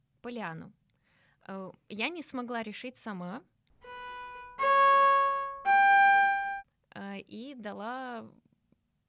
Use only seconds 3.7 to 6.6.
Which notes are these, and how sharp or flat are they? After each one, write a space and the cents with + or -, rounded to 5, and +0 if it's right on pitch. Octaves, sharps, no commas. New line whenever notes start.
B4 +0
C#5 -10
G5 +20